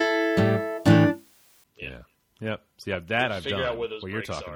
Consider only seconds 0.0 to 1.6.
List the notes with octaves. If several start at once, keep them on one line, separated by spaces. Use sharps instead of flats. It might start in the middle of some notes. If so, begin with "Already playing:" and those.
Already playing: E4 A4
A2 G3
A2 E3 A3 D4